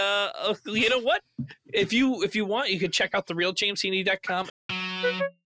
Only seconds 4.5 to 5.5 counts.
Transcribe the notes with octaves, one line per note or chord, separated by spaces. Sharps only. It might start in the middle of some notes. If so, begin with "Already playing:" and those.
F#3
B4
C#5